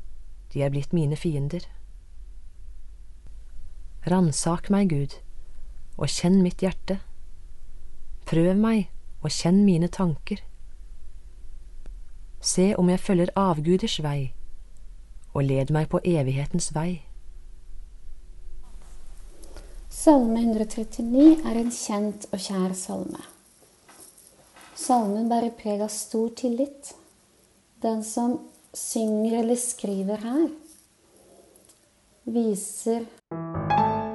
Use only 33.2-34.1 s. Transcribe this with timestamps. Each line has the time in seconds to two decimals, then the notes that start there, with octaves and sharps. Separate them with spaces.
33.31 E3
33.54 G#1
33.70 G#5
33.78 A3 A5